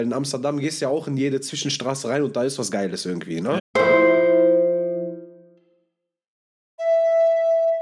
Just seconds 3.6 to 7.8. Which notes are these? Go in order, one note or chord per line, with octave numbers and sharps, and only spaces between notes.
F3 E4 C5
E5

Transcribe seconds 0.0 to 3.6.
in Amsterdam gehst du ja auch in jede Zwischenstraße rein und da ist was Geiles irgendwie, ne?